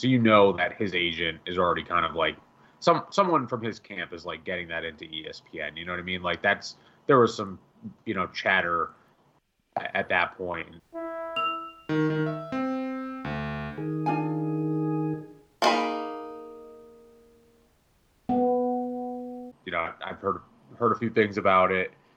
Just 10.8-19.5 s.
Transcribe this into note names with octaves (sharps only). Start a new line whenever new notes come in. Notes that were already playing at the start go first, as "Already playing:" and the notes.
E4
E6 F7
D#3
D#3
E5
C4
D2
D#3 G#4
D4 F4 G#5
F3 A#3 D#4 G#4 B5
B3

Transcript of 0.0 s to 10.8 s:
so you know that his agent is already kind of like some someone from his camp is like getting that into ESPN. You know what I mean? Like that's there was some you know chatter at that point.